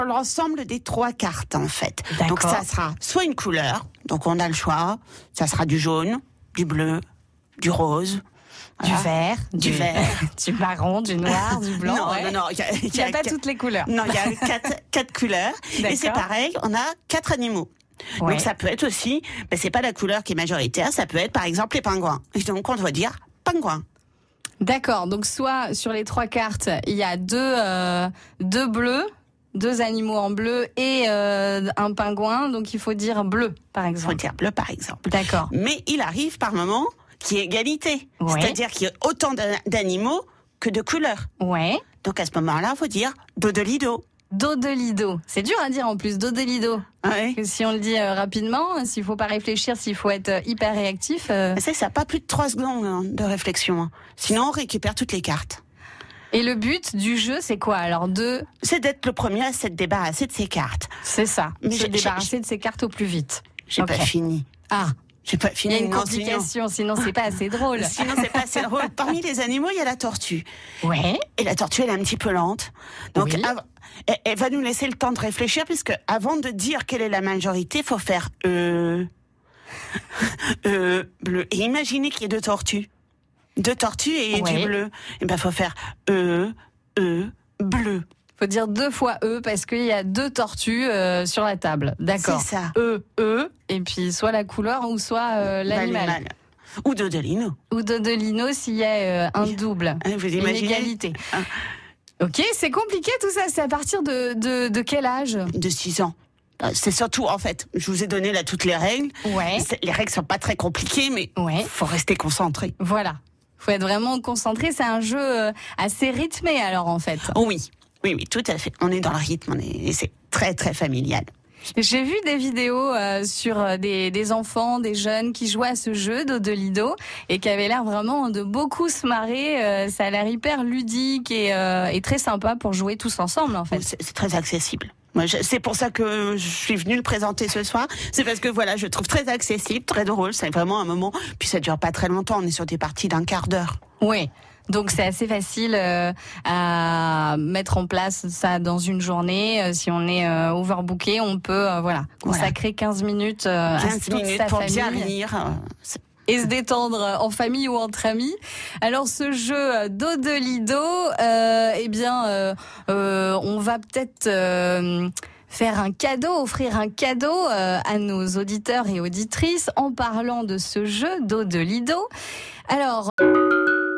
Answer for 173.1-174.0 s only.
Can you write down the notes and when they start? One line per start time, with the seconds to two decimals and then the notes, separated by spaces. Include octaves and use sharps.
173.18 D#4 F#4 C#5 F#6
173.35 D#6
173.51 F6
173.67 F#6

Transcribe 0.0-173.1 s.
l'ensemble des trois cartes en fait. D'accord. Donc ça sera soit une couleur, donc on a le choix, ça sera du jaune, du bleu, du rose, Du voilà. vert, Du vert. du marron, du noir, du blanc. non, ouais. non, non, il y a, Il n'y a pas toutes les couleurs. Non, il y a quatre, quatre couleurs. Et c'est pareil, on a quatre animaux. Ouais. Donc ça peut être aussi, ben, c'est pas la couleur qui est majoritaire, ça peut être par exemple les pingouins. Et donc on doit dire pingouin. D'accord. Donc, soit sur les trois cartes, il y a deux, euh, deux bleus, deux animaux en bleu et euh, un pingouin. Donc, il faut dire bleu, par Il faut exemple. dire bleu par exemple. D'accord. Mais il arrive par moment qu'il y ait égalité. Ouais. C'est-à-dire qu'il y a autant d'a- d'animaux que de couleurs. Ouais. Donc à ce moment-là, il faut dire dodelido. Dodelido. C'est dur à dire en plus, Dodelido. Ouais. Que Si on le dit euh, rapidement, s'il faut pas réfléchir, s'il faut être euh, hyper réactif. euh, Mais ça, ça pas plus de trois secondes hein, de réflexion. hein. Sinon, on récupère toutes les cartes. Et le but du jeu, c'est quoi Alors deux, C'est d'être le premier à s'être débarrassé de ses cartes. c'est ça. Mais se débarrasser de ses cartes au plus vite. J'ai Ok. pas fini. Ah, J'ai pas il fini. y a une complication, sinon c'est pas assez drôle. Sinon, c'est pas assez drôle. Parmi les animaux, il y a la tortue. Ouais. Et la tortue, elle est un petit peu lente. Donc, Oui. elle, elle va nous laisser le temps de réfléchir, puisque avant de dire quelle est la majorité, il faut faire euh, euh, bleu. Et imaginez qu'il y ait deux tortues. Deux tortues et Ouais. du bleu. Et ben, faut faire euh, euh, bleu. Faut dire deux fois E parce qu'il y a deux tortues euh, sur la table. D'accord. C'est ça. E, E, et puis soit la couleur ou soit euh, l'animal. Ou Dodelino. Ou Dodolino s'il y a euh, un double. Hein, Vous Une imaginez égalité. Ah. Ok, c'est compliqué tout ça. C'est à partir de, de, de quel âge? De 6 ans. Euh, C'est surtout, en fait, je vous ai donné là toutes les règles. Ouais. Les règles sont pas très compliquées, mais Ouais. faut rester concentré. Voilà. Faut être vraiment concentré. C'est un jeu assez rythmé alors en fait. Oh oui, oui, oui, tout à fait. On est dans le rythme, on est, et c'est très, très familial. J'ai vu des vidéos euh, sur euh, des, des enfants, des jeunes qui jouaient à ce jeu d'Odelido et qui avaient l'air vraiment de beaucoup se marrer. Euh, ça a l'air hyper ludique et, euh, et très sympa pour jouer tous ensemble en fait. C'est très accessible. C'est pour ça que je suis venue le présenter ce soir. C'est parce que voilà, je le trouve très accessible, très drôle. C'est vraiment un moment. Puis ça dure pas très longtemps. On est sur des parties d'un quart d'heure. Oui. Donc c'est assez facile euh, à mettre en place ça dans une journée. Euh, si on est euh, overbooké, on peut euh, voilà consacrer 15 minutes euh, à 15 minutes sa pour famille. bien c'est- et se détendre en famille ou entre amis. Alors ce jeu dos de lido, euh, eh bien, on va peut-être euh, faire un cadeau, offrir un cadeau euh, à nos auditeurs et auditrices en parlant de ce jeu dos de lido. Alors,